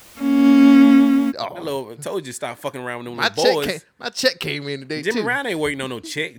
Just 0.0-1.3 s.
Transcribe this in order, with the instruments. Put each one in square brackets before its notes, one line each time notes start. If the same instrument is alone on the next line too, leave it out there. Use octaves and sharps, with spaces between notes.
[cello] A#3 C#4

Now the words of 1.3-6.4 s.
Oh, That little, I told you stop fucking around with them my little check boys. came. My check came in today Jimmy too. Brown ain't waiting on no check.